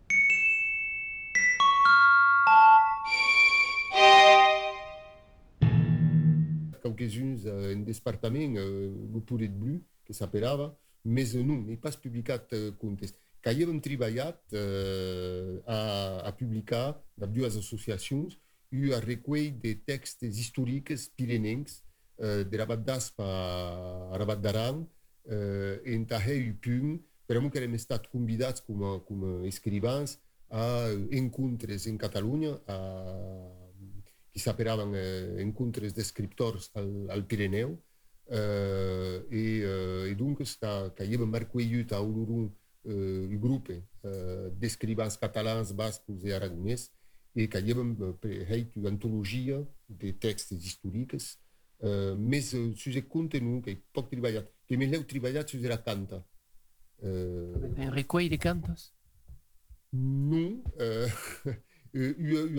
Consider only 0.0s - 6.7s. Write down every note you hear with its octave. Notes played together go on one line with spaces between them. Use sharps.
C#7
E7
B6
C#6
F6
A5
C#6 D7
G4 D#5 C6 D#6
G2 A#2 D#3 E3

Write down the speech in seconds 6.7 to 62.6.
quelques-uns euh, en departament, euh, le Poulet Blu, que s'appellava, mais euh, non, n'est pas publicat euh, contes. Quand hem treballat euh, a, a publicar dans deux associations un recueil de textes historiques euh, de Rabat d'Aspa a Rabat d'Aran, euh, en tahé un punt, per que hem estat convidats com a, com a escrivans a encontres en Catalunya, a, que s'aperaven eh, encontres d'escriptors al, al Pirineu, eh, e, eh, e donc sta, que hi hem recollit a un, eh, un grup eh, d'escrivans catalans, bascos i aragonès, e que hi hem fet una antologia de textos històrics, eh, més eh, sus el contenut que poc treballat, que més l'heu treballat sus la canta. Eh, Un recueil de cantos non, euh, une